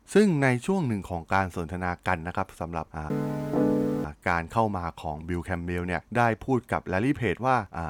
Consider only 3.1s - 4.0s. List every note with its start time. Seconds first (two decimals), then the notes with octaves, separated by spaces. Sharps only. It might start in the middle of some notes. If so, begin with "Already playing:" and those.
Already playing: D3 G#3 B3
3.53 D3 G#3 B3 D4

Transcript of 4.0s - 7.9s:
การเข้ามาของบิลแคมเบลเนี่ยได้พูดกับแลร์รี่เพจว่า